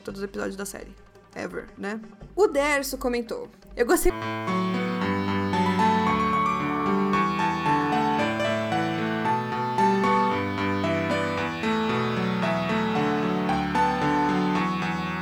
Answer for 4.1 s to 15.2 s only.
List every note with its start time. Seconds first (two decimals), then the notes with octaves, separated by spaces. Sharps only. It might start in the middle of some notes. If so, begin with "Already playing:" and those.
Already playing: A2
4.22 A2
4.47 F#3 C#6
4.74 B3
5.01 G2
5.28 G2
5.53 F#3 A5
5.66 B5
5.79 A3 A5
6.07 D2 C#6
6.20 C#6
6.33 D2 C#6
6.46 D6
6.60 D3
6.86 G3
7.13 E2 C#6
7.39 E2 A5
7.66 D3 A5
7.92 A3 F#5
8.18 A2 D5
8.40 D5
8.45 A2 E5
8.72 E3 F#5
8.98 A3
9.25 B2 A5
9.52 B2
9.78 G3 A5
10.04 B3 C#6
10.31 G2
10.58 G2
10.84 E3 E5
11.10 B3 D5
11.37 E2
11.63 A3
11.89 B2
12.16 F#3
12.42 E2 E5
12.69 A3
12.95 D3 F#5
13.23 F#3
13.49 D2 G5
13.75 B3 A5
14.01 D3
14.29 F#3
14.55 E2 C#6
14.82 E2